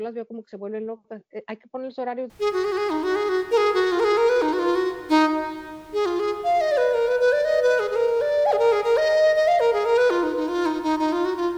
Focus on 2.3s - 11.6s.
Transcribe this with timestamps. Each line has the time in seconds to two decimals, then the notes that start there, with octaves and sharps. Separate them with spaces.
2.40 G#4
2.53 F#4
2.64 G#4
2.72 F#4
2.77 G#4
2.90 D#4
3.03 F#4
3.15 G#4
3.29 F#4
3.51 A#4
3.57 G#4
3.74 F#4
3.92 F4
4.00 A#4
4.04 G#4
4.17 A#4
4.29 B4
4.42 D#4
4.53 F#4
4.59 F4
4.75 F#4
5.09 D#4
5.93 G#4
6.06 F4
6.19 G#4
6.44 F5
6.61 D#5
6.71 D5
6.77 B4
6.94 A#4
7.08 B4
7.20 B4
7.32 D5
7.45 D#5
7.63 B4
7.79 G#4
7.91 G#4
7.96 A#4
8.21 D5
8.46 G#5
8.52 G#4
8.59 A#4
8.72 G#4
8.84 A#4
8.97 D#5
9.36 D#5
9.48 F5
9.60 A#4
9.73 G#4
9.85 A#4
9.98 B4
10.10 F4
10.23 D#4
10.36 D#4
10.48 F4
10.66 D#4
10.83 D#4
10.99 D#4
11.12 F4
11.25 F#4
11.36 F4